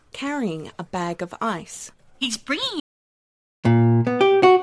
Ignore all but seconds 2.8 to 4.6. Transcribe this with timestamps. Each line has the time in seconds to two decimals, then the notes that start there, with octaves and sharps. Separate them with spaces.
3.65 A#2
4.07 B3
4.21 G4
4.43 F#4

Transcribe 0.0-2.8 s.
carrying a bag of ice. He's bringing